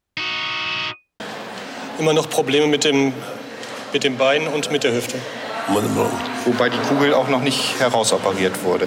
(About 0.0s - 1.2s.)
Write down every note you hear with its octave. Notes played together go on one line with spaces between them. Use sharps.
D#4 F#4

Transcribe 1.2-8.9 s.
Immer noch Probleme mit dem, mit dem Bein und mit der Hüfte? Wobei die Kugel auch noch nicht herausoperiert wurde.